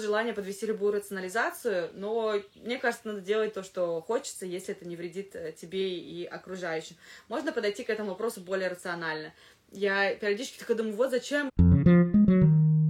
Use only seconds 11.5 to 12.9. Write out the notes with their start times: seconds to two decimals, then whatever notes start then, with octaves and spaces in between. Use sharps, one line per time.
11.59 F2
11.72 C#3
11.86 F3
12.14 G#3
12.28 F#3
12.41 D#3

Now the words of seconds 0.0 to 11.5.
желание подвести любую рационализацию, но мне кажется, надо делать то, что хочется, если это не вредит э, тебе и окружающим. Можно подойти к этому вопросу более рационально. Я периодически такая думаю, вот зачем